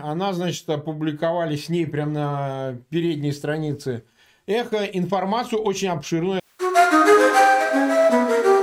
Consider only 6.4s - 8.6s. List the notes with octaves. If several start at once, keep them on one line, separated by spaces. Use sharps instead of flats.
F#4
F5
D#4
G#4
C5
G5
E5
C#4
E5
B3
A#4
G4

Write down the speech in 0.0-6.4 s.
Она, значит, опубликовали с ней прямо на передней странице эхо информацию очень обширную.